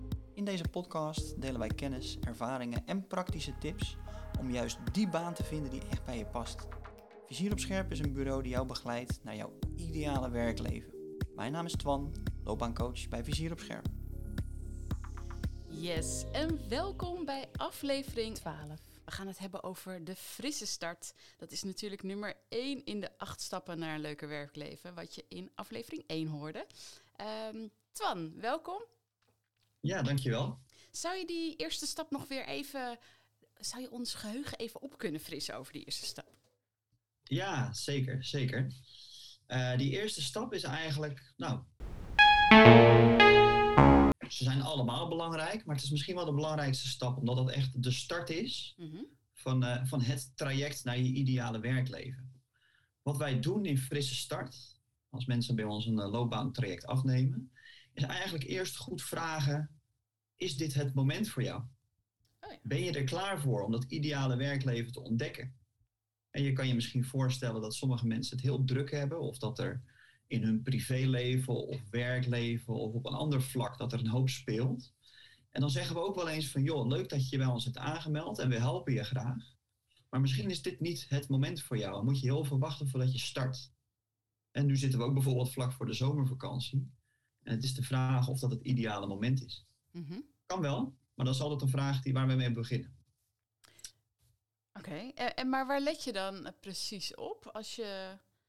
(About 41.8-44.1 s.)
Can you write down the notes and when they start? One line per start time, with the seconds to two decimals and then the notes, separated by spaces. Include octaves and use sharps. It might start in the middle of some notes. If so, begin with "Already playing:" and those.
42.19 G#5
42.51 A3
42.65 A#2
43.20 G#4
43.77 C#2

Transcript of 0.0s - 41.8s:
In deze podcast delen wij kennis, ervaringen en praktische tips om juist die baan te vinden die echt bij je past. Vizier op Scherp is een bureau die jou begeleidt naar jouw ideale werkleven. Mijn naam is Twan, loopbaancoach bij Vizier op Scherp. Yes, en welkom bij aflevering 12. We gaan het hebben over de frisse start. Dat is natuurlijk nummer 1 in de acht stappen naar een leuker werkleven, wat je in aflevering 1 hoorde. Ehm, Twan, welkom. Ja, dankjewel. Zou je die eerste stap nog weer even, zou je ons geheugen even op kunnen frissen over die eerste stap? Ja, zeker, zeker. Uh, die eerste stap is eigenlijk, nou,